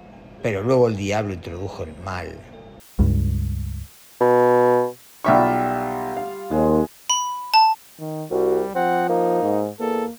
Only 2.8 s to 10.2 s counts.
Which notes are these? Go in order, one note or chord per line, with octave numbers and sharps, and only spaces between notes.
C#2 G2
B2
B1 G3 F4 E5 C#6
F5
D#2 G#3
B5
A5
D#3
C2 G3 F#4
F3 C4 F#5
A#3 D#4
G#2
E2 A#3 A4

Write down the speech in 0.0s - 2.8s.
pero luego el diablo introdujo el mal